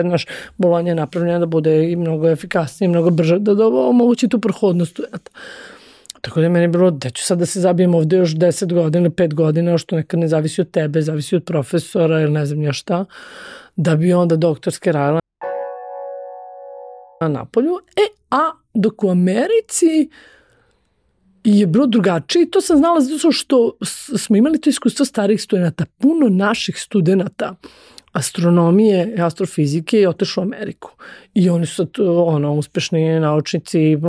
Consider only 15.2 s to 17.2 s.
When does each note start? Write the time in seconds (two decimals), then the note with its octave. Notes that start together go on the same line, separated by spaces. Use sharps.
15.41 B4 C#5 F#5 G#5 A5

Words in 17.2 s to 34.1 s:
na napolju. E, a dok u Americi je bilo drugačije i to sam znala zato što smo imali to iskustvo starih studenta. Puno naših studenta astronomije i astrofizike je otišao u Ameriku. I oni su ono, uspešni naučnici,